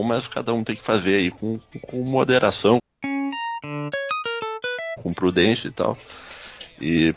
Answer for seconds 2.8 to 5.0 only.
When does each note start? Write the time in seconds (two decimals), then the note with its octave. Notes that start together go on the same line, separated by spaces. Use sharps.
3.04 C#4
3.32 A#5
3.64 D3
3.93 C#5
4.11 D#6
4.26 A#4
4.42 A4
4.64 B4
4.79 E5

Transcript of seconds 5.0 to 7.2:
com prudência e tal. E